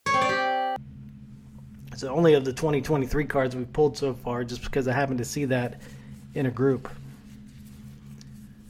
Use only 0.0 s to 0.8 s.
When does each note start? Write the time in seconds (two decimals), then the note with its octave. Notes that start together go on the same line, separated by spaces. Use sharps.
0.06 C#5
0.14 C4
0.21 D5
0.29 G4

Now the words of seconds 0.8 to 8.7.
So only of the 2023 cards we've pulled so far, just because I happened to see that in a group.